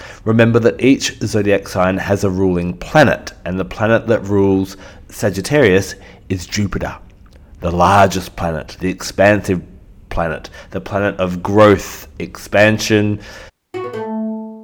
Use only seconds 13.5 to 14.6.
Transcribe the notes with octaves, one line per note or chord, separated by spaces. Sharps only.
F#4
B3
A3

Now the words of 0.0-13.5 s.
Remember that each zodiac sign has a ruling planet, and the planet that rules Sagittarius is Jupiter, the largest planet, the expansive planet, the planet of growth, expansion,